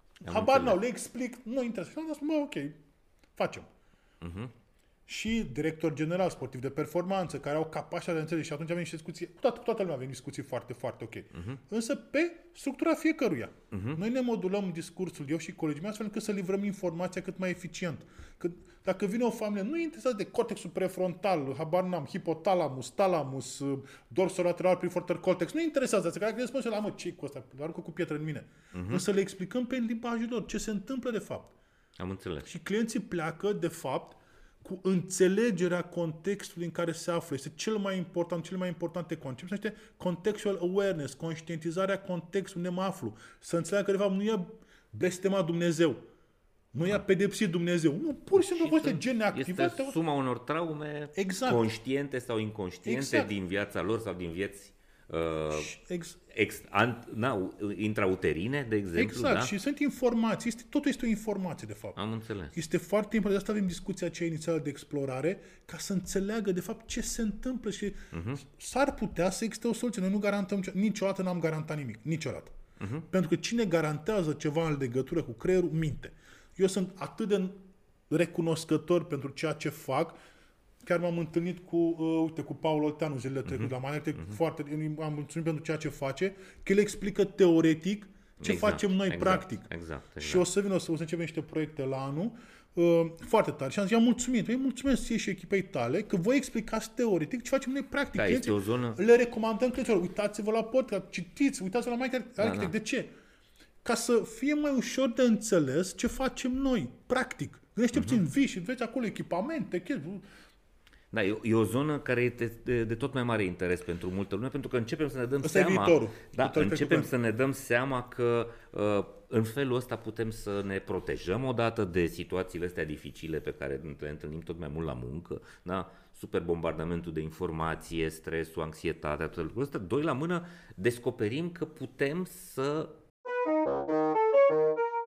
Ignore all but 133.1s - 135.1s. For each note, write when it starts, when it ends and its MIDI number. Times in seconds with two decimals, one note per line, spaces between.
133.26 133.45 71
133.46 133.64 63
133.65 133.80 37
133.87 134.11 51
134.14 134.28 69
134.33 134.47 73
134.49 134.71 51
134.77 134.99 70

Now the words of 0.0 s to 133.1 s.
Habar înțeles. n-au, le explic, nu interesează. Și am zis, bă, ok, facem. Uh-huh. Și director general sportiv de performanță, care au capacitatea de înțeles și atunci avem niște discuții, cu toată, cu toată lumea avem discuții foarte, foarte ok. Uh-huh. Însă pe structura fiecăruia. Uh-huh. Noi ne modulăm discursul, eu și colegii mei, astfel încât să livrăm informația cât mai eficient. Că, dacă vine o familie, nu e interesat de cortexul prefrontal, habar n-am, hipotalamus, talamus, dorsolateral prefrontal cortex, nu interesează asta. Că dacă le spun la mă, ce cu asta? Aruncă cu pietre în mine. Uh-huh. Însă le explicăm pe limbajul lor ce se întâmplă de fapt. Am înțeles. Și clienții pleacă, de fapt, cu înțelegerea contextului în care se află. Este cel mai important, cel mai importante concept. Se numește contextual awareness, conștientizarea contextului unde mă aflu. Să înțeleagă că, de fapt, nu e blestema Dumnezeu. Nu i-a pedepsit Dumnezeu. Nu, pur și simplu a fost sunt- gen neactivat. Este suma unor traume Exact. conștiente sau inconștiente Exact. din viața lor sau din vieți uh, Ex- ex, an, na, intrauterine, de exemplu. exact. Da? Și sunt informații. Este, totul este o informație, de fapt. Am înțeles. Este foarte important, de asta avem discuția aceea inițială de explorare, ca să înțeleagă de fapt ce se întâmplă și uh-huh. s-ar putea să existe o soluție. Noi nu garantăm, ce- niciodată n-am garantat nimic, niciodată. Uh-huh. Pentru că cine garantează ceva în legătură cu creierul, minte. Eu sunt atât de recunoscător pentru ceea ce fac, chiar m-am întâlnit cu, uh, uite, cu Paul Olteanu zilele trecute, la Manete, foarte, am mulțumit pentru ceea ce face, că el explică teoretic ce Exact, facem noi exact, practic. exact, Și exact. o să vină, o să, o să începem niște proiecte la anul, uh, foarte tare. Și am zis, i-am mulțumit. Îi mulțumesc ție și echipei tale că voi explicați teoretic ce facem noi practic. Da, Clienții- este o zonă- Le recomandăm clienților, uitați-vă la podcast, citiți, uitați-vă la mai Architect. da. De ce? Ca să fie mai ușor de înțeles ce facem noi, practic. Gândește Mhm. puțin, vii și vezi acolo echipamente, chestii. Da, e, o- e o zonă care este de, de tot mai mare interes pentru multă lume, pentru că începem să ne dăm Ăsta e seama, viitorul. da, Viitorul începem trecut. să ne dăm seama că uh, în felul ăsta putem să ne protejăm odată de situațiile astea dificile pe care le întâlnim tot mai mult la muncă, da? super bombardamentul de informație, stresul, anxietatea, toate lucrurile astea. Doi la mână, descoperim că putem să